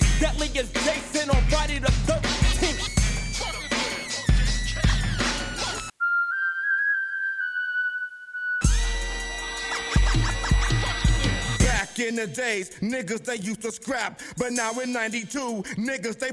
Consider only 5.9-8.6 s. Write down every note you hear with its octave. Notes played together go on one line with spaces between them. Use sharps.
F6
G6
G#6
G6
G#6
G6
F#6
F#6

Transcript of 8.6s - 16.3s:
Back in the days, niggas they used to scrap, but now in 92, niggas they